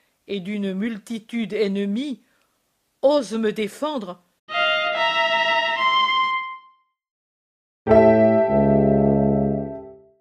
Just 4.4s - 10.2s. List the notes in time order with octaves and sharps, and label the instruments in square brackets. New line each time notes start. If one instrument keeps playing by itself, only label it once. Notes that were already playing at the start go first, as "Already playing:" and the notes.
[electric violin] D#5 F5
E5 A#5
C6
[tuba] A2 [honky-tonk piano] G4 A4 E5
[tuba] C#2